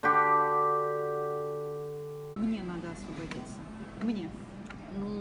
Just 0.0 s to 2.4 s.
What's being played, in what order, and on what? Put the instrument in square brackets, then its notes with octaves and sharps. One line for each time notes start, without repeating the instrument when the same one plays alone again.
[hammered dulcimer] D3 F#4 G4